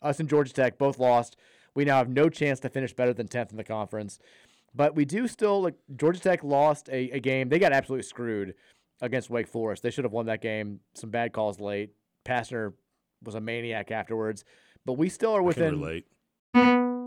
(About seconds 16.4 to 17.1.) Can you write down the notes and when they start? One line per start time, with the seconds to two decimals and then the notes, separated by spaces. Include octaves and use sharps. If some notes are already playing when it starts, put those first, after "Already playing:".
16.55 B3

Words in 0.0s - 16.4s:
Us and Georgia Tech both lost. We now have no chance to finish better than tenth in the conference. But we do still like Georgia Tech lost a, a game. They got absolutely screwed against Wake Forest. They should have won that game. Some bad calls late. Pastner was a maniac afterwards. But we still are I within can relate.